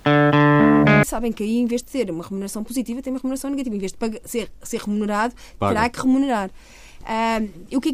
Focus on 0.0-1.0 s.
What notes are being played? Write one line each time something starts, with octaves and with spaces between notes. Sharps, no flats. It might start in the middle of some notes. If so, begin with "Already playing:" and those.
D3
D3
D2
G#3